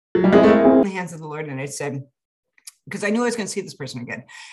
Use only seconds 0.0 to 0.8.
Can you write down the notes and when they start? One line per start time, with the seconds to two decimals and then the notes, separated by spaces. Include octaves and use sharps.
0.15 F#3
0.24 G3
0.33 G#3 C4 E4 G#4
0.43 A3
0.48 A#3
0.64 C4 E4 G#4